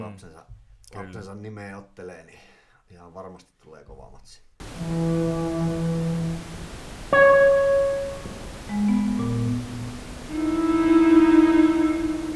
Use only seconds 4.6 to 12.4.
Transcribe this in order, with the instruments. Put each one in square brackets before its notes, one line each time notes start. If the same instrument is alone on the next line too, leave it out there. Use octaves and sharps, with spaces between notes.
[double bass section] E3
[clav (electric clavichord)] C#5
[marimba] G#3
B3
A#2
[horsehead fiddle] D#4 E4